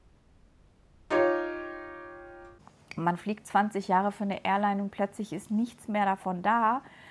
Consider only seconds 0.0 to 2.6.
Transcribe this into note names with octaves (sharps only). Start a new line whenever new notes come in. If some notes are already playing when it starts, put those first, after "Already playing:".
D#4 F4 G4 C#5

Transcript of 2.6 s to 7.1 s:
man fliegt 20 Jahre für eine Airline und plötzlich ist nichts mehr davon da.